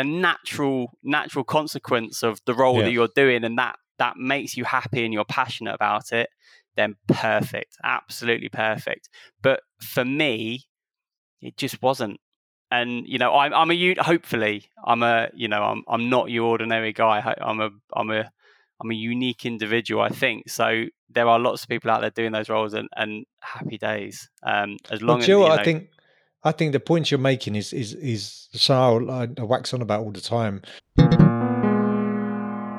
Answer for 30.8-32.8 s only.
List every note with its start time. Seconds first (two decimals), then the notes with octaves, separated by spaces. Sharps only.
30.98 A#2 C#3 E3
31.11 E3
31.19 A#2 D#3 F#3
31.41 B3
31.63 G#3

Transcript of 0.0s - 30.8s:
a natural natural consequence of the role yeah. that you're doing, and that that makes you happy and you're passionate about it, then perfect, absolutely perfect. But for me, it just wasn't. And you know, I'm I'm a you hopefully I'm a you know I'm I'm not your ordinary guy. I'm a I'm a I'm a unique individual, I think. So there are lots of people out there doing those roles, and, and happy days. Um, as long well, as you know, I think I think the point you're making is is is so I, I wax on about all the time